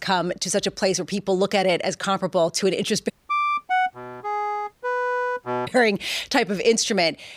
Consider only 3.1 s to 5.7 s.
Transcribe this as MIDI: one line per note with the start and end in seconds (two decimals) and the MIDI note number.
3.30 3.57 86
3.70 3.86 78
3.95 4.20 47
4.24 4.66 68
4.83 5.36 71
5.45 5.65 47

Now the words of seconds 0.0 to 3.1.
come to such a place where people look at it as comparable to an interest